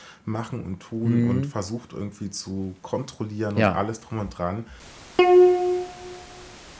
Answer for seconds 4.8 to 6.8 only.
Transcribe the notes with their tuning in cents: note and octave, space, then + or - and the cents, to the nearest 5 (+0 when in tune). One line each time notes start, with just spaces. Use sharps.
F#4 -45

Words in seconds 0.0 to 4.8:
Machen und Tun mhm. und versucht irgendwie zu kontrollieren ja. und alles drum und dran.